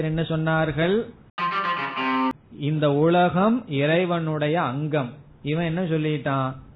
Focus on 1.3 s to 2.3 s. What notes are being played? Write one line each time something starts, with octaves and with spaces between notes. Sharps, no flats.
F3
G3
F3
C#3
C3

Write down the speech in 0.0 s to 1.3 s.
என்ன சொன்னார்கள்?